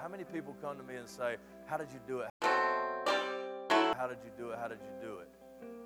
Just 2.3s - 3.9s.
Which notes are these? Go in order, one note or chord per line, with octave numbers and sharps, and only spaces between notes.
B2 F#3 A3 C4
G3 C4 G4 D5
F#3 A3 E4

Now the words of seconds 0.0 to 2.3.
How many people come to me and say, How did you do it?